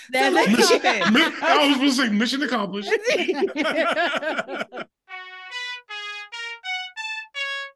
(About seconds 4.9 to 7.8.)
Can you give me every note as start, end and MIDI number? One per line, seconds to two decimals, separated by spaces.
5.09 5.49 66
5.51 5.74 71
5.89 6.21 68
6.31 6.53 70
6.64 6.85 78
6.97 7.21 81
7.36 7.65 73